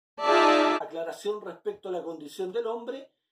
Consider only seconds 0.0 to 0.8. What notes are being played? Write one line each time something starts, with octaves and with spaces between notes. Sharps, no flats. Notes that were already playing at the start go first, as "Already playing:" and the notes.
D#4 F4 G#4 D5 E5 A5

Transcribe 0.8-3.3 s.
aclaración respecto a la condición del hombre.